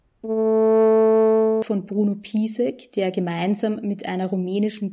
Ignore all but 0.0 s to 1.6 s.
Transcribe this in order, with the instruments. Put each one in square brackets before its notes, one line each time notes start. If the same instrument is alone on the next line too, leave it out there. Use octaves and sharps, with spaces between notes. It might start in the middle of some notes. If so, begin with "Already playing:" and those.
[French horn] A3